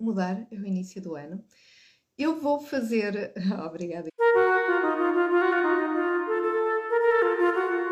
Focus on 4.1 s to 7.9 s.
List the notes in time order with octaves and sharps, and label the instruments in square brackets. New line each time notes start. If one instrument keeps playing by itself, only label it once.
[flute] A#4
F#4
F4
D#4
F4
F4
F4
F#4
F4
D#4
F4
A4
A4
A#4
A#4
A4
F4
F4
F#4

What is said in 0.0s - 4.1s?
mudar, é o início do ano, eu vou fazer. Obrigada,